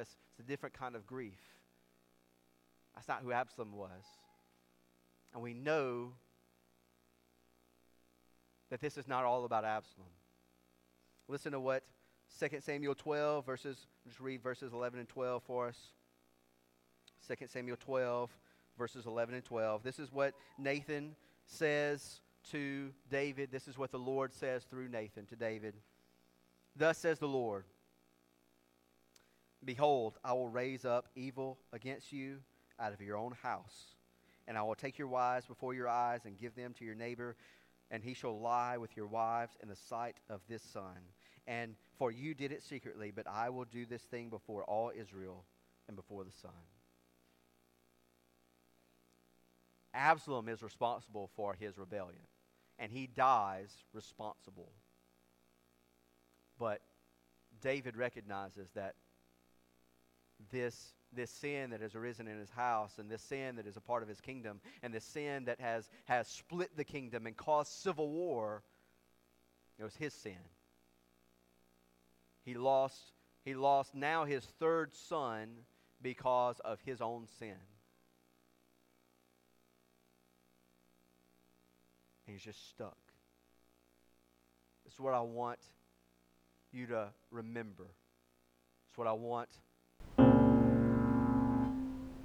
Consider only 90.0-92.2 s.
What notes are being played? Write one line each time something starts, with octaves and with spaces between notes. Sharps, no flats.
C#2 A#2 C4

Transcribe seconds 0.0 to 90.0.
That's it's a different kind of grief. That's not who Absalom was. And we know that this is not all about Absalom. Listen to what 2 Samuel 12, verses, just read verses 11 and 12 for us. 2 Samuel 12, verses 11 and 12. This is what Nathan says to David. This is what the Lord says through Nathan to David. Thus says the Lord Behold, I will raise up evil against you out of your own house, and I will take your wives before your eyes and give them to your neighbor, and he shall lie with your wives in the sight of this sun. And for you did it secretly, but I will do this thing before all Israel and before the sun. Absalom is responsible for his rebellion, and he dies responsible. But David recognizes that this, this sin that has arisen in his house, and this sin that is a part of his kingdom, and this sin that has, has split the kingdom and caused civil war, it was his sin. He lost, he lost now his third son because of his own sin. And he's just stuck. Is what I want you to remember. It's what I want